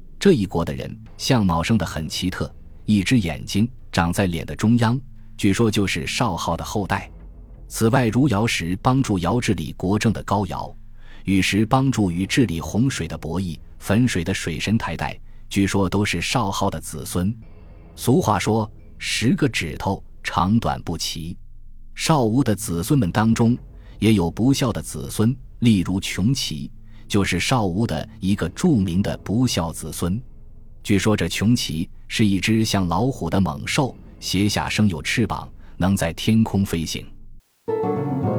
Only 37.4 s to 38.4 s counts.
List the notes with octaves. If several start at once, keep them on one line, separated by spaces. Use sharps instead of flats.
E4 A4 A#4
F#3 D4 A4
C#3 F#3
F2
A#2 F#3 G#3 C5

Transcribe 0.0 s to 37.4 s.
这一国的人相貌生得很奇特，一只眼睛长在脸的中央，据说就是少昊的后代。此外，如尧时帮助尧治理国政的高尧。禹时帮助禹治理洪水的伯益，汾水的水神台代，据说都是少昊的子孙。俗话说：“十个指头长短不齐。”少吴的子孙们当中也有不孝的子孙，例如穷奇，就是少吴的一个著名的不孝子孙。据说这穷奇是一只像老虎的猛兽，胁下生有翅膀，能在天空飞行，